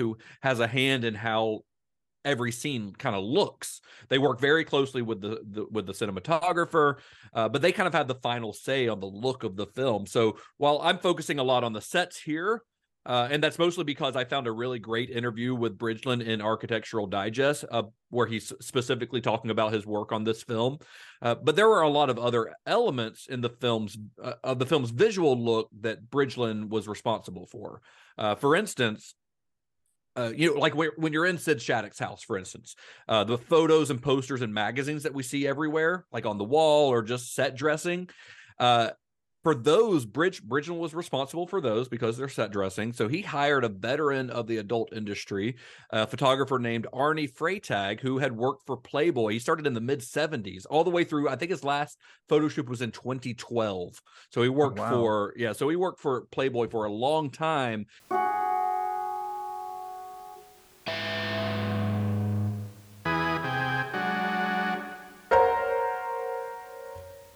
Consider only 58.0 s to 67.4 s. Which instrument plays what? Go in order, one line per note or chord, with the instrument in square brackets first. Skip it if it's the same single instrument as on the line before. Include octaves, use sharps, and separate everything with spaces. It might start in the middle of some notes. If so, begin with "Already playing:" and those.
[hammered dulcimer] F#4 G#4 F#5
[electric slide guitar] G#2 B4 E5
[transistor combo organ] E2 E3 G#4 B4 D#6
C3 G#4 G5
F#3 G#3 D4 F#4
[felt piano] A#4 C5 C#5 F#5 A#5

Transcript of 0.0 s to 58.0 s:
who has a hand in how every scene kind of looks. They work very closely with the, the with the cinematographer, uh, but they kind of have the final say on the look of the film. So while I'm focusing a lot on the sets here, uh, and that's mostly because I found a really great interview with Bridgland in Architectural Digest, uh, where he's specifically talking about his work on this film. Uh, but there were a lot of other elements in the film's uh, of the film's visual look that Bridgland was responsible for. Uh, for instance, uh, you know, like when you're in Sid Shattuck's house, for instance, uh, the photos and posters and magazines that we see everywhere, like on the wall or just set dressing, uh, for those, Bridge Bridgland was responsible for those because they're set dressing. So he hired a veteran of the adult industry, a photographer named Arnie Freytag, who had worked for Playboy. He started in the mid 70s, all the way through. I think his last photo shoot was in 2012. So he worked wow. for yeah. So he worked for Playboy for a long time,